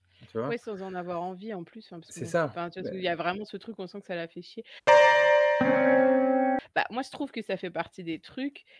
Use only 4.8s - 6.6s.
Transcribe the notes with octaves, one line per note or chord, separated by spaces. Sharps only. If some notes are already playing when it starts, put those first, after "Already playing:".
C5 D5 A#5
C4 C#4